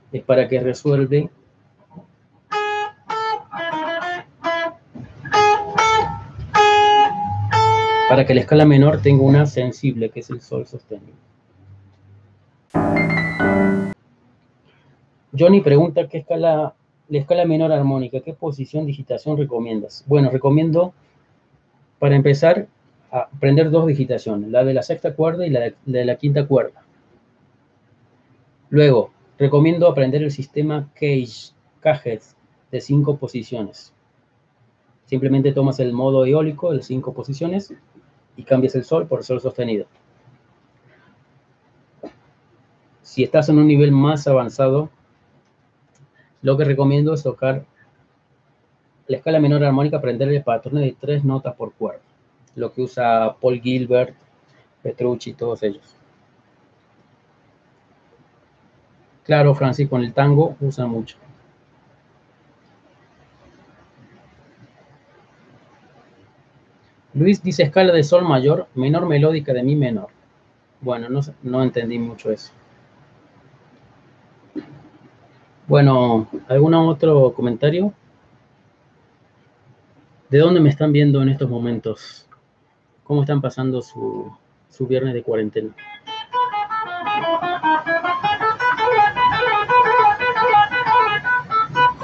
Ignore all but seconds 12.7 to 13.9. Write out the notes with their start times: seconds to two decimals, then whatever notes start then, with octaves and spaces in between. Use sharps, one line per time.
12.74 A1 G2 E3 G3
12.96 C7
13.10 C7
13.17 B6
13.40 A1 G2 E3 G3 F#6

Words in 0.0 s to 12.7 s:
es para que resuelve para que la escala menor tenga una sensible, que es el sol sostenido.